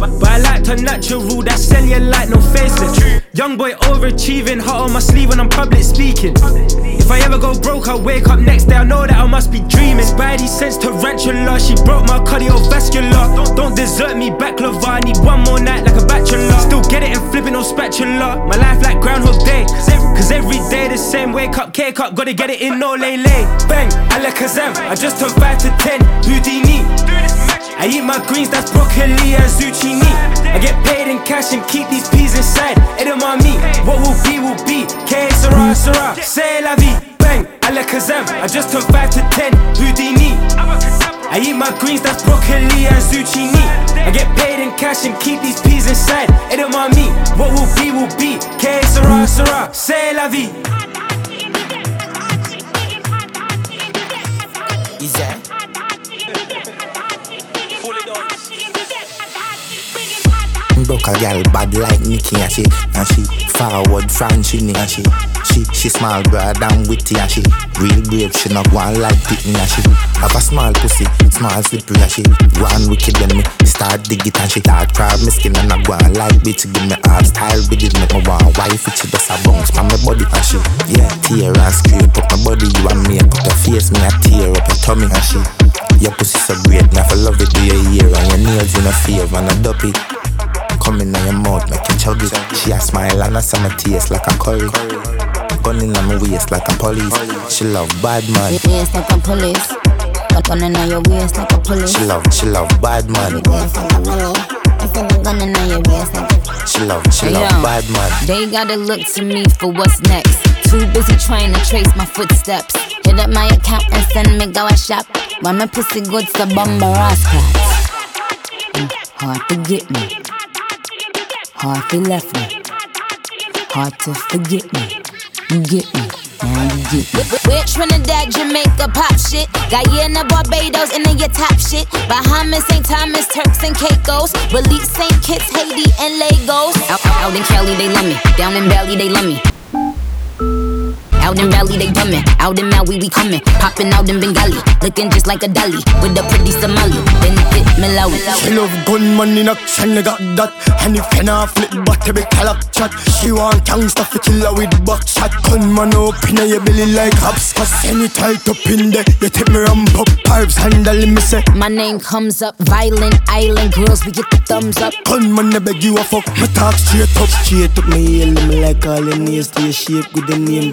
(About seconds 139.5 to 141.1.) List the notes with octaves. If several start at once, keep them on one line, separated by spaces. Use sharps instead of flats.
B3 D4 G5 G#5
B1
A#1 B3 A4 E6